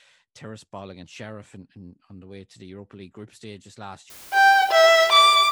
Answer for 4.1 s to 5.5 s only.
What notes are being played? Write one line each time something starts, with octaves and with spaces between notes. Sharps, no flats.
G5
E5
D6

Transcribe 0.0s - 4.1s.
Tiraspol against Sheriff in, in, on the way to the Europa League group stages last